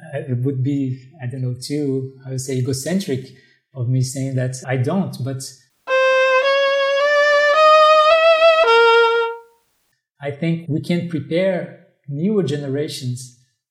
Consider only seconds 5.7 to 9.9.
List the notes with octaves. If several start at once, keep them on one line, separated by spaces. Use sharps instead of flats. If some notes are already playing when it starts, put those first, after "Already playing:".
C5
C#5
D5
D#5
E5
A#4